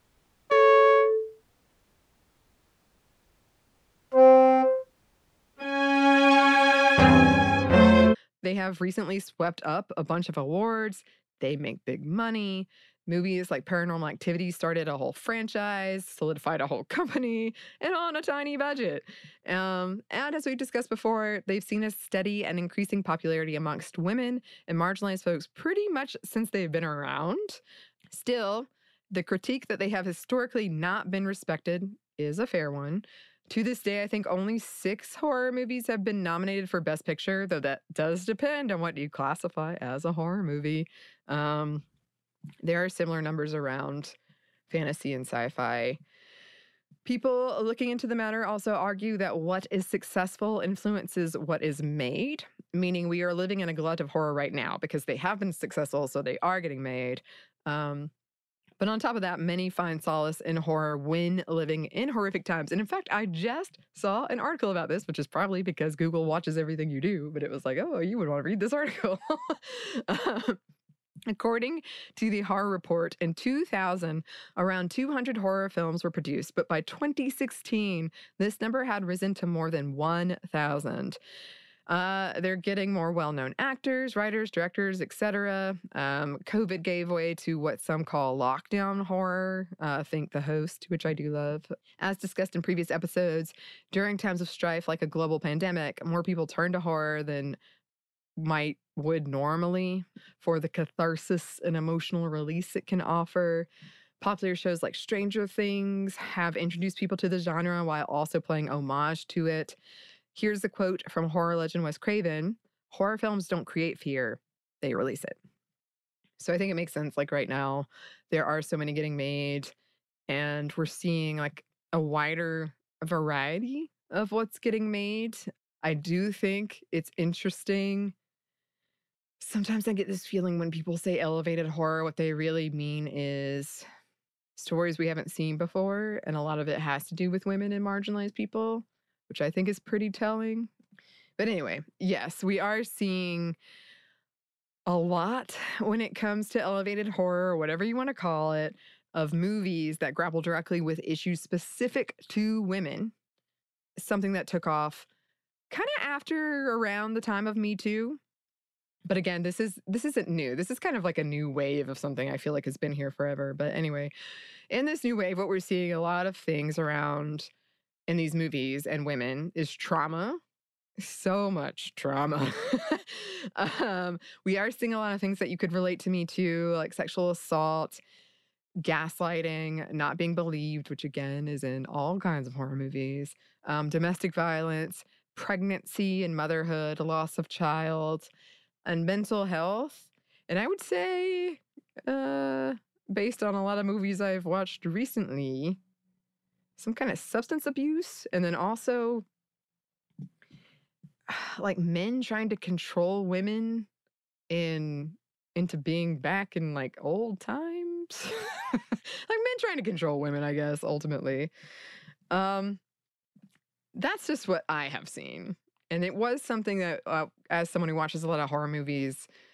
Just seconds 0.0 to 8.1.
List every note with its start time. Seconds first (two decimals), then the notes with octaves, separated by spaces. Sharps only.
0.51 A4 C#5
4.14 C4 C5
5.61 C#4 G#5
6.31 C#6
6.98 E2 G2 C4
7.70 F2 F#3 A3 C5